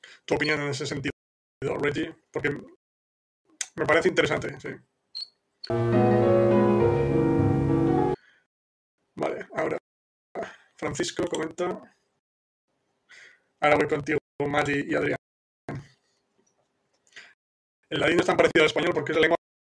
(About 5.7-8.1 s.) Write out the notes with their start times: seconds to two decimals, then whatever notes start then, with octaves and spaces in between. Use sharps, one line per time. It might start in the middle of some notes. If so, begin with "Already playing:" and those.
Already playing: A#2 E5
5.92 G#3 B3 D#5
6.11 D#5
6.22 A#2 C#5
6.51 G#3 B3 B4
6.80 C#2 A#4
7.09 C#3 E3 A#3
7.39 C#2
7.68 C#3 E3 A#3
7.87 F#4
7.98 G#4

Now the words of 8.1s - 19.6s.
Vale, ahora Francisco comenta. Ahora voy contigo, Mati y Adrián. El ladino es tan parecido al español porque es la lengua